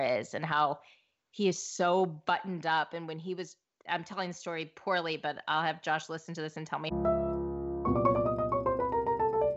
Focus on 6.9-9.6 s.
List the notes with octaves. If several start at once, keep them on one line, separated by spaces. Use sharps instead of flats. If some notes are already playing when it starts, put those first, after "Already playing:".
Already playing: C#2 F3
E5 E6
C2 A#2 F#3 B3 C#6
D5 D6
C#5 C#6
D5 D6
D#5 D#6
D#5 D#6
C#5 C#6
C5 C6
B4 B5
A#4 A#5
A#4 A#5
A4 A5
A4 A5
D5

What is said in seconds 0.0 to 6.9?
is, and how he is so buttoned up. And when he was, I'm telling the story poorly, but I'll have Josh listen to this and tell me